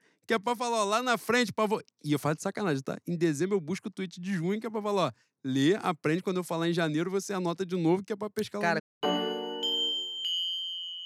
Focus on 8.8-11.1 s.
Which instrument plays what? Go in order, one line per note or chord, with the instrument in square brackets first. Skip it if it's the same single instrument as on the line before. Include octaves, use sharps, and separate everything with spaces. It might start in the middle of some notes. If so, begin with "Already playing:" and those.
[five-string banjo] F#3 A#3 D4 F#4 A4 [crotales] F#7
[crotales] G7
F#7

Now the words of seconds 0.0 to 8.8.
que é pra falar ó, lá na frente. Pra. E eu falo de sacanagem, tá? Em dezembro eu busco o tweet de junho, que é pra falar, ó. Lê, aprende. Quando eu falar em janeiro, você anota de novo, que é pra pescar lá Cara,